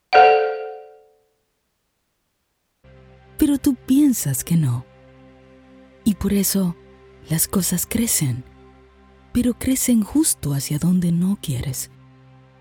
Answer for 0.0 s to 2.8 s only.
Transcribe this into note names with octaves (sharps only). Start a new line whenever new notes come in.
A4 C5 D5 F5 F#5